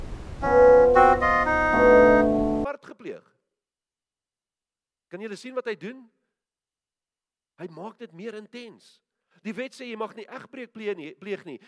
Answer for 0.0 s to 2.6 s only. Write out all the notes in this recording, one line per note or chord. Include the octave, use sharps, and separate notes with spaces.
F3 B3 C#4
C4 F#4
F4 D#5
D#4
B2 D3 A3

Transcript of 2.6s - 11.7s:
hart gepleeg. Kan julle sien wat hy doen? Hy maak dit meer intens. Die wet sê jy mag nie egbreek pleeg nie, pleeg nie.